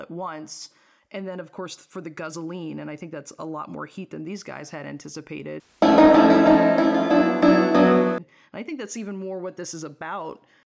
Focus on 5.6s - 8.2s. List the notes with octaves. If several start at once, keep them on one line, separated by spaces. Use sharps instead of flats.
F3 A3 C#4 E4
D#4
F3 A3 C#4 E4
E4
F3 A3 C#4 D#4
F3 A3 C#4 E4
F4
F#3 B3 D4 E4
F#3 B3 D4 E4
F#3 B3 D4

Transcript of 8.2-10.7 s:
And I think that's even more what this is about,